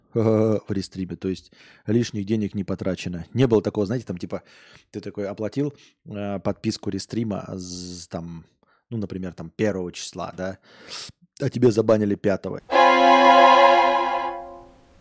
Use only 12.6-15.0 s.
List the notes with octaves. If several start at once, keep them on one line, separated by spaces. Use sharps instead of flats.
C4 F4 C#5 G#5 B5